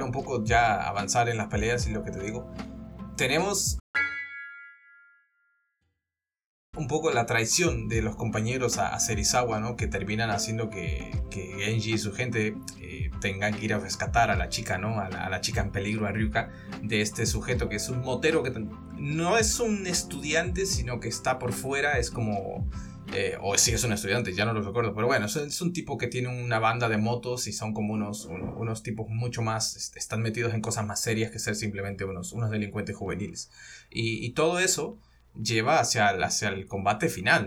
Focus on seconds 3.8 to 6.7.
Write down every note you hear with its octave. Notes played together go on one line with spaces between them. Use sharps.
F6 G#6 B6 C#7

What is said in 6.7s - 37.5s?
un poco la traición de los compañeros a, Serizawa, ¿no? Que terminan haciendo que, que Genji y su gente eh, tengan que ir a rescatar a la chica, ¿no? A la, chica en peligro, a Ryuka, de este sujeto que es un motero que no es un estudiante, sino que está por fuera, es como... Eh, o sí es un estudiante, ya no lo recuerdo, pero bueno, es, un tipo que tiene una banda de motos y son como unos, unos tipos mucho más, este, están metidos en cosas más serias que ser simplemente unos, unos delincuentes juveniles. Y todo eso lleva hacia, hacia el combate final,